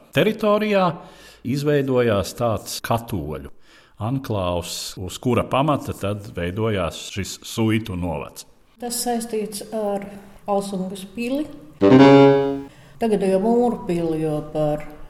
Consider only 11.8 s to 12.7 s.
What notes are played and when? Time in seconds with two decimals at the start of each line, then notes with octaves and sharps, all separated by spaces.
11.82 G2
11.90 C3
11.99 C#3